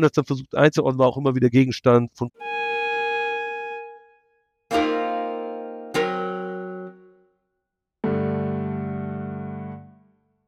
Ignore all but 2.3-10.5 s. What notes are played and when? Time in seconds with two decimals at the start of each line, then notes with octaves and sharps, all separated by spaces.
2.41 A#4 G#5
4.71 A#3 C4 D#4 F4 G4 A#4
5.94 F#3 C4 A#4
8.04 G2 D3 A3